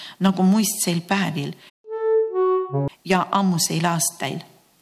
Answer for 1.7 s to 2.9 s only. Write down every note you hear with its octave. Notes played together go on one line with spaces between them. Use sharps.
A4
F#4
C#3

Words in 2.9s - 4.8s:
ja ammuseil aastail